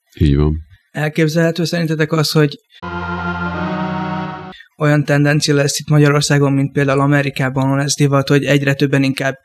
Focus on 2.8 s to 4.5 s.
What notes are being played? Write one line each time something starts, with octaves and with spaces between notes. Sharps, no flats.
F2 F3 B4
A#4
F#4
F4
D4
F#2 D#3 F#3 D#4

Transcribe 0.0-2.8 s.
Így van. Elképzelhető szerintetek az, hogy